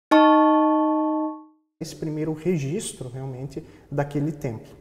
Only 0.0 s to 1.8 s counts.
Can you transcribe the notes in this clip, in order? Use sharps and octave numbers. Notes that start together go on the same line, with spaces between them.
D#4 D#5 A5 C#6